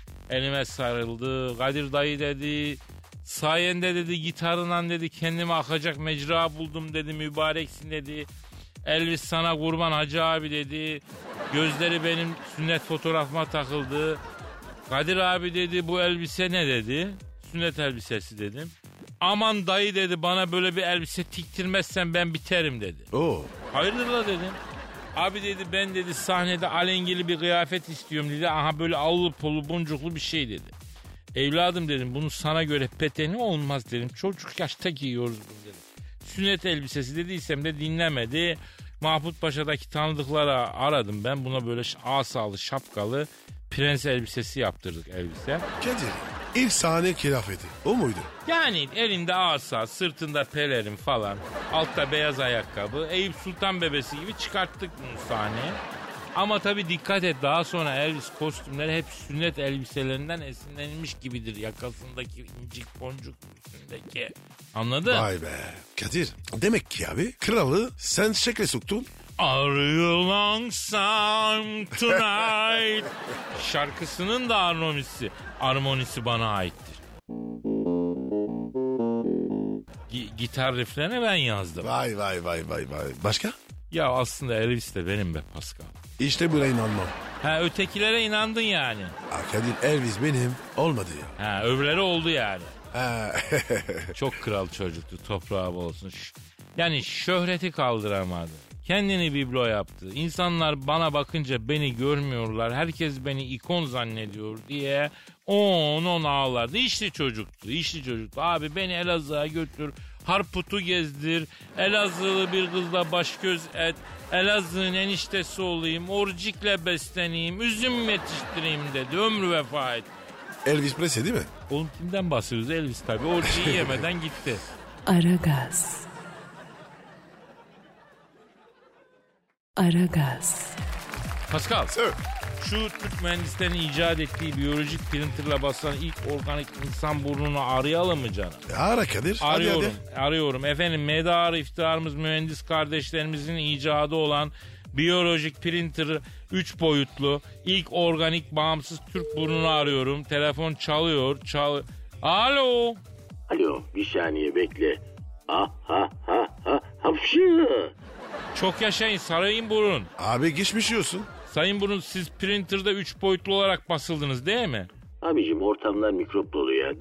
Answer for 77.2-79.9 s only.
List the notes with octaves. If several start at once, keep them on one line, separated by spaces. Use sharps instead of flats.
A#1
A1
F2
C2
G#2
A#1
C3
A#2
E1
G#1